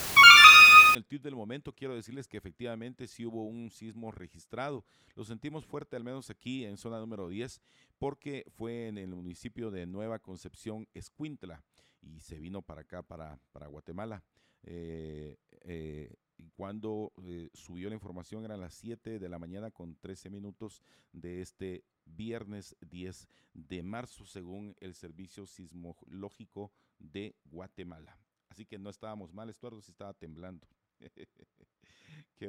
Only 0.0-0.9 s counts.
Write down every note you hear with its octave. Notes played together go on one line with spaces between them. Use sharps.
C#6
F6
D6
A6
D#6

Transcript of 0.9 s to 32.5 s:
el tweet del momento quiero decirles que efectivamente sí hubo un sismo registrado. Lo sentimos fuerte, al menos aquí en zona número 10, porque fue en el municipio de Nueva Concepción, Escuintla, y se vino para acá, para, para Guatemala. Eh, eh, cuando eh, subió la información eran las 7 de la mañana con 13 minutos de este viernes 10 de marzo, según el Servicio Sismológico de Guatemala. Así que no estábamos mal, Estuardo, si estaba temblando. Qué